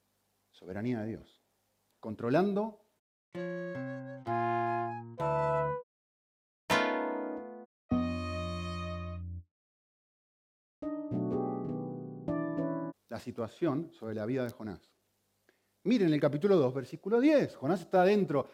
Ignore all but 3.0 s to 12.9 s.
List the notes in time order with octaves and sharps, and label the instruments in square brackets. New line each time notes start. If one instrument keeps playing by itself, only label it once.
[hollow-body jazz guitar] F3 [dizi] C#5
[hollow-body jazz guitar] C3
[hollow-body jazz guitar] A#2 [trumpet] F4 [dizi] G#5
[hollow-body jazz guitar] D2 E3 [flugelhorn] B4 [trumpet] E5 [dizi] A5
[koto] A3 B3 F4 [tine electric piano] C#4 D#4 A#4
[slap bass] F2 F3 D4 [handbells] B3 [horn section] F4 C#5 D#5
[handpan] D4 D#4 D#5
B2 F#3 A3 D4 F#4
B3 G4 G#4
D#3 B3
E3 D4 E4 D5
E3 C#4 E4 B4 C#5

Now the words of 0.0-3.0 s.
soberanía de Dios, controlando